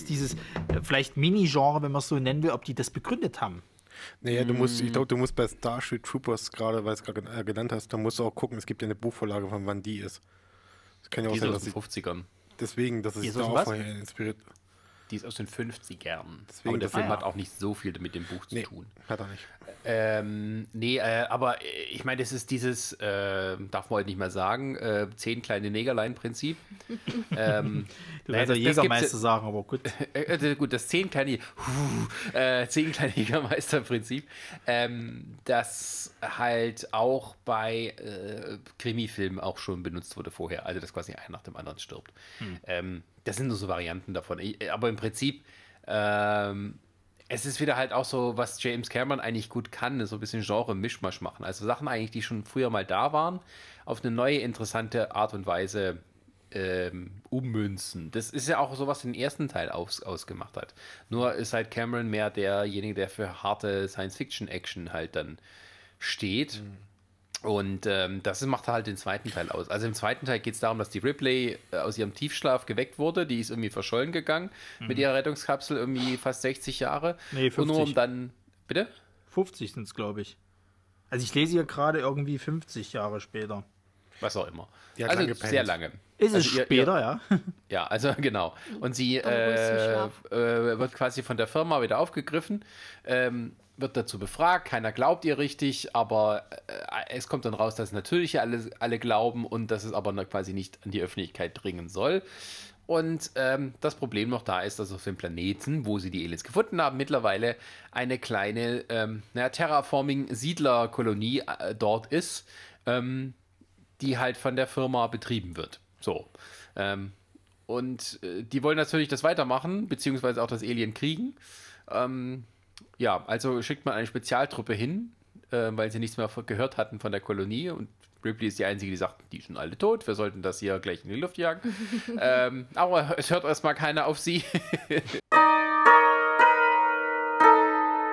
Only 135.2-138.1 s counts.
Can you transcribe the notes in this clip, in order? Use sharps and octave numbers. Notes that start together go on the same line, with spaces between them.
D#4 D5 D#5
A#4 C#5 D#5
A#4 B4
D#4 A4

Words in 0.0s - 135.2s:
dieses äh, vielleicht Mini-Genre, wenn man es so nennen will, ob die das begründet haben. Naja, du musst, Mm. ich glaube, du musst bei Starship Troopers gerade, weil du es gerade äh, genannt hast, da musst du auch gucken, es gibt ja eine Buchvorlage von wann die ist. Das kann ja auch die ist sein, dass den sie, 50ern. deswegen, dass es Die sich ist da auch inspiriert. Die ist aus den 50ern. Deswegen, aber der Film ja. hat auch nicht so viel mit dem Buch zu Nee, tun. hat er nicht. Ähm, nee, äh, aber ich meine, das ist dieses, äh, darf man heute nicht mehr sagen, äh, zehn kleine Negerlein-Prinzip. ähm, Du naja, kannst ja das- Jägermeister sagen, aber gut. äh, äh, gut, das zehn kleine, huh, äh, zehn kleine Jägermeister-Prinzip, ähm, das halt auch bei äh, Krimi-Filmen auch schon benutzt wurde vorher, also dass quasi einer nach dem anderen stirbt. Ähm, das sind nur so Varianten davon. Ich- Aber im Prinzip, ähm, es ist wieder halt auch so, was James Cameron eigentlich gut kann, so ein bisschen Genre-Mischmasch machen. Also Sachen eigentlich, die schon früher mal da waren, auf eine neue, interessante Art und Weise ähm, ummünzen. Das ist ja auch so, was den ersten Teil aus, ausgemacht hat. Nur ist halt Cameron mehr derjenige, der für harte Science-Fiction-Action halt dann steht. Und ähm, das macht halt den zweiten Teil aus. Also im zweiten Teil geht es darum, dass die Ripley äh, aus ihrem Tiefschlaf geweckt wurde. Die ist irgendwie verschollen gegangen mhm. mit ihrer Rettungskapsel, irgendwie fast 60 Jahre. Nee, 50. Und nur um dann. Bitte? 50 sind es, glaube ich. Also ich lese hier gerade irgendwie 50 Jahre später. Was auch immer. also lange sehr lange. Ist es also später, ihr, ja? Ja, also genau. Und sie äh, äh, wird quasi von der Firma wieder aufgegriffen, ähm, wird dazu befragt, keiner glaubt ihr richtig, aber äh, es kommt dann raus, dass natürlich alle, alle glauben und dass es aber quasi nicht an die Öffentlichkeit dringen soll. Und ähm, das Problem noch da ist, dass auf dem Planeten, wo sie die Aliens gefunden haben, mittlerweile eine kleine ähm, naja, Terraforming-Siedlerkolonie äh, dort ist, ähm, die halt von der Firma betrieben wird. So. Ähm, und äh, die wollen natürlich das weitermachen, beziehungsweise auch das Alien kriegen. Ähm, ja, also schickt man eine Spezialtruppe hin, äh, weil sie nichts mehr gehört hatten von der Kolonie und Ripley ist die Einzige, die sagt, die sind alle tot, wir sollten das hier gleich in die Luft jagen. ähm, aber es hört erstmal keiner auf sie.